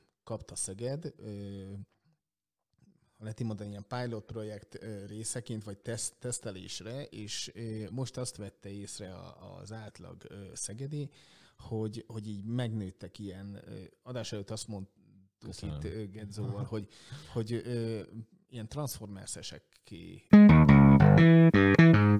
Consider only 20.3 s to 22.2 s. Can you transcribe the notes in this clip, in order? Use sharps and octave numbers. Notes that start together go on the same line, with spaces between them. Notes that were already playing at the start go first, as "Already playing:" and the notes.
G#3
D#2
C#2
G1
E3
G2
E3
G#2